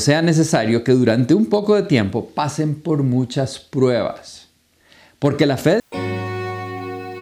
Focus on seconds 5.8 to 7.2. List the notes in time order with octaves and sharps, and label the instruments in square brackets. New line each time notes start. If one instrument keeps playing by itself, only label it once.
[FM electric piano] G#2 F#3 C#4 A#4 [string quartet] F#4
[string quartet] F#4